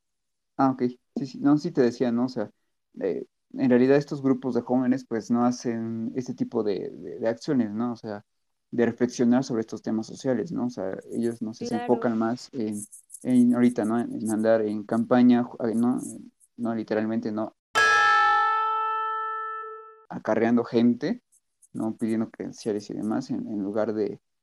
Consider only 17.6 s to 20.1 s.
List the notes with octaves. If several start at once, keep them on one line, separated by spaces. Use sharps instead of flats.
A4 G#5